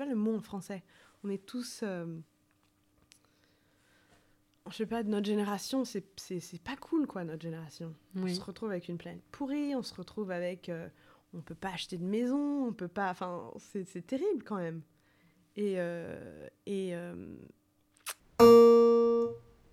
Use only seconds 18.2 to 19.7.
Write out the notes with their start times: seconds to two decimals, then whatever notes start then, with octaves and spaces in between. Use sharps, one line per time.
18.40 A#3